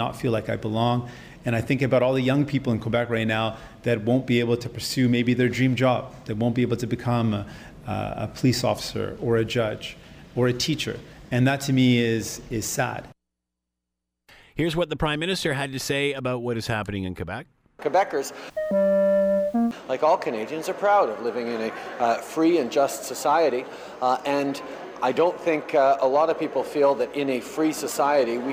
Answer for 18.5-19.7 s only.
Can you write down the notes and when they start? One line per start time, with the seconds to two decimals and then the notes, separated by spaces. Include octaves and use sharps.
18.56 D#5
18.71 G3 D5
19.54 A#3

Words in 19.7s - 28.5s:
like all Canadians, are proud of living in a uh, free and just society. Uh, and I don't think uh, a lot of people feel that in a free society we